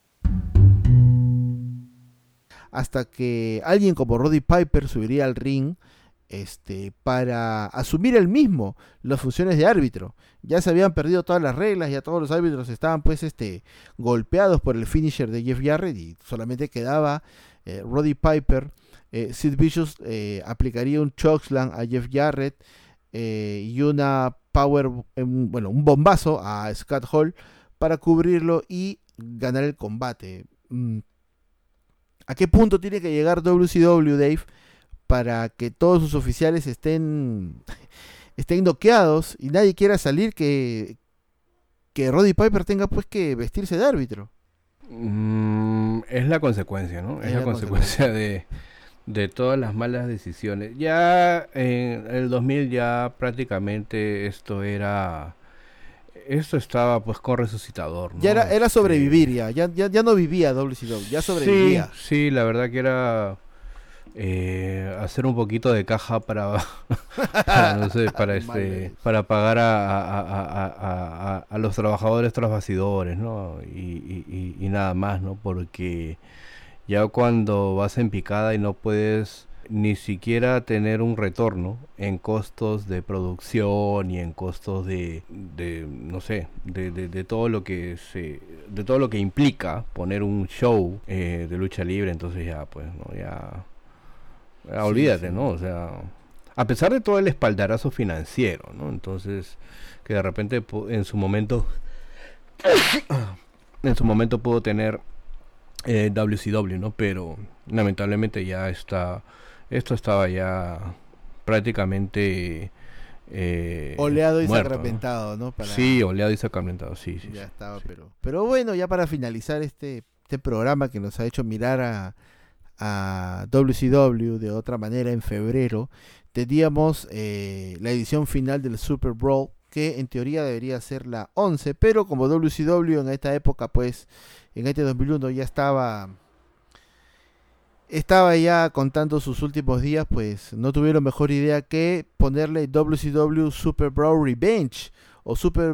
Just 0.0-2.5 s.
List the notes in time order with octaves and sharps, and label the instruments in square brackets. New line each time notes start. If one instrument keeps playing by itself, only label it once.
[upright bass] F#2
G2
B2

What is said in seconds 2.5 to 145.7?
hasta que alguien como Roddy Piper subiría al ring este, para asumir el mismo las funciones de árbitro. Ya se habían perdido todas las reglas, ya todos los árbitros estaban pues este, golpeados por el finisher de Jeff Jarrett y solamente quedaba eh, Roddy Piper eh, Sid Vicious eh, aplicaría un chokeslam a Jeff Jarrett y una power, bueno, un bombazo a Scott Hall para cubrirlo y ganar el combate. Mm. ¿A qué punto tiene que llegar WCW, Dave, para que todos sus oficiales estén, estén noqueados y nadie quiera salir que, que Roddy Piper tenga pues que vestirse de árbitro? Mm, es la consecuencia, ¿no? Es, la, consecuencia, de, de todas las malas decisiones. Ya en el 2000 ya prácticamente esto era esto estaba pues con resucitador. Ya era, era sobrevivir ya. ya, ya, no vivía WCW, ya sobrevivía. Sí, la verdad que era eh, hacer un poquito de caja para, no sé, para este, para pagar a, a, los trabajadores tras ¿no? Y, y, nada más, ¿no? Porque ya cuando vas en picada y no puedes ni siquiera tener un retorno en costos de producción y en costos de, de no sé, de, de, todo lo que se, de todo lo que implica poner un show eh, de lucha libre, entonces ya, pues, no, ya, olvídate, ¿no? O sea, a pesar de todo el espaldarazo financiero, ¿no? Entonces, que de repente en su momento, en su momento pudo tener eh, WCW, ¿no? Pero lamentablemente ya está esto estaba ya prácticamente eh, oleado y sacramentado, ¿no? Sí, oleado y sacramentado, sí, sí. Ya estaba, pero pero bueno, ya para finalizar este este programa que nos ha hecho mirar a, a WCW de otra manera en febrero, teníamos eh, la edición final del Super Brawl que en teoría debería ser la 11, pero como WCW en esta época, pues en este 2001 ya estaba estaba ya contando sus últimos días, pues no tuvieron mejor idea que ponerle WCW Super Brawl Revenge o Super